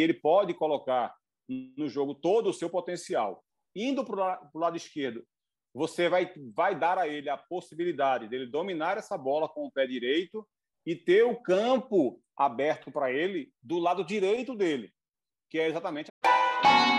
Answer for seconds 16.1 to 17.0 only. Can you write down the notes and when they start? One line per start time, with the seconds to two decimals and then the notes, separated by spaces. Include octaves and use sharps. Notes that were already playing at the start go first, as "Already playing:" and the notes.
16.24 B4 C5 D#5 G5 A5 B5
16.65 D3 A#3 B3 C#4 F#4 G#5 A5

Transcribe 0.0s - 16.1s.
ele pode colocar no jogo todo o seu potencial. Indo para o lado esquerdo, você vai, vai dar a ele a possibilidade dele dominar essa bola com o pé direito e ter o campo aberto para ele do lado direito dele, que é exatamente